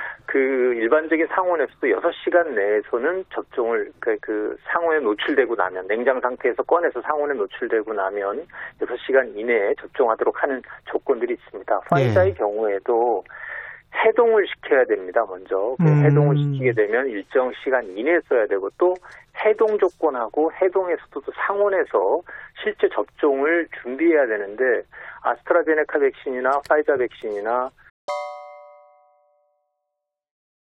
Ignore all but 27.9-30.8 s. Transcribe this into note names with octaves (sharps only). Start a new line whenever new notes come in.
D5 F#5 B5 C#6 D#6 C7